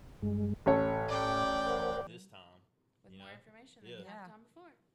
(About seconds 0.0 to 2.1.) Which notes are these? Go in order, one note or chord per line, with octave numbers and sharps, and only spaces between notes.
G2 G#3
A1 A2 A4 C#5
D5 G5
A#4 C5 F#5